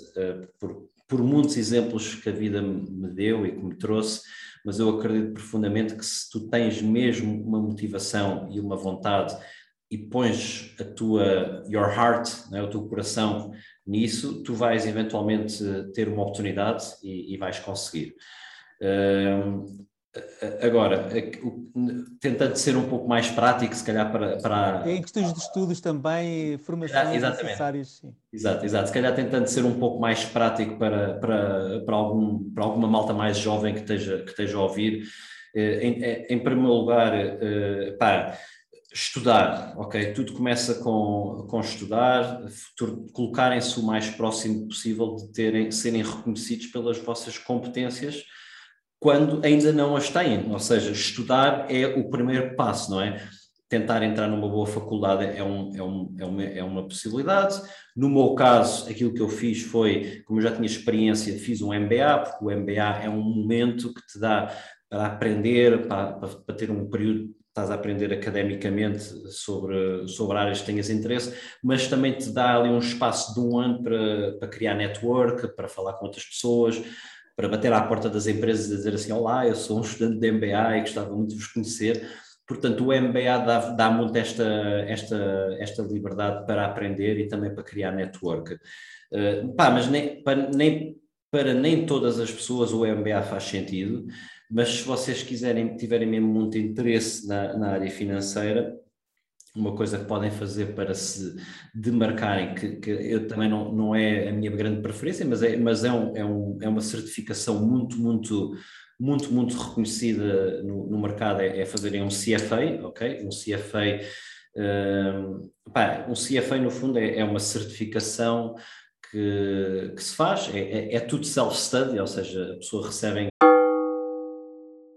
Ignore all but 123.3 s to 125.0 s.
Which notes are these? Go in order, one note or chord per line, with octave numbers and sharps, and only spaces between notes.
D#4 B4 G5 G#5 C#6 D#6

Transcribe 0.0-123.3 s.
uh, por, por muitos exemplos que a vida me deu e que me trouxe, mas eu acredito profundamente que se tu tens mesmo uma motivação e uma vontade e pões a tua your heart, né, o teu coração nisso, tu vais eventualmente ter uma oportunidade e, e vais conseguir. Uh, Agora, tentando ser um pouco mais prático, se calhar para. para... Em questões de estudos também, formações Exatamente. necessárias. Sim. Exato, exato. Se calhar tentando ser um pouco mais prático para, para, para, algum, para alguma malta mais jovem que esteja, que esteja a ouvir. Eh, em, eh, em primeiro lugar, eh, pá, estudar, ok? Tudo começa com, com estudar, colocarem-se o mais próximo possível de terem, serem reconhecidos pelas vossas competências quando ainda não as têm. Ou seja, estudar é o primeiro passo, não é? Tentar entrar numa boa faculdade é, um, é, um, é, uma, é uma possibilidade. No meu caso, aquilo que eu fiz foi, como eu já tinha experiência, fiz um MBA, porque o MBA é um momento que te dá para aprender, para, para, ter um período estás a aprender academicamente sobre, sobre áreas que tenhas interesse, mas também te dá ali um espaço de um ano para, para criar network, para falar com outras pessoas, para bater à porta das empresas e dizer assim: Olá, eu sou um estudante de MBA e gostava muito de vos conhecer. Portanto, o MBA dá, dá muito esta, esta, esta liberdade para aprender e também para criar network. Uh, pá, mas nem para, nem para nem todas as pessoas o MBA faz sentido, mas se vocês quiserem, tiverem mesmo muito interesse na, na área financeira, uma coisa que podem fazer para se demarcarem, que, que eu também não, não é a minha grande preferência, mas é, mas é, um, é, um, é uma certificação muito, muito, muito, muito reconhecida no, no mercado, é, é fazerem um CFA, ok? Um CFA, um, pá, um CFA no fundo é, é uma certificação que, que se faz, é, é, é tudo self-study, ou seja, a pessoa recebe em